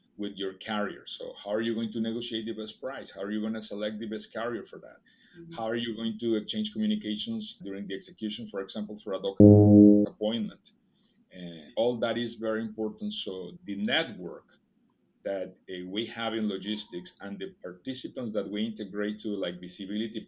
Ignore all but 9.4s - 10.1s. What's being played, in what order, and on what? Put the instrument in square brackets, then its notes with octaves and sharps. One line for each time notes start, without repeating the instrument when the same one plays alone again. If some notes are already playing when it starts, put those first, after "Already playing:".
Already playing: [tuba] G#2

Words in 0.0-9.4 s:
With your carrier. So how are you going to negotiate the best price? How are you going to select the best carrier for that? Mm-hmm. How are you going to exchange communications during the execution, for example, for a dock